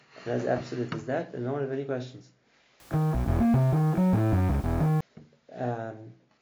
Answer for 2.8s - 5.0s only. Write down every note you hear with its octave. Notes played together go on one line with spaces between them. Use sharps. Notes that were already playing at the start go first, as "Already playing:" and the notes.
D#3
B1
E1
A#3
C3
D#3
F#3
A2
F#2
C#2
E1
D#3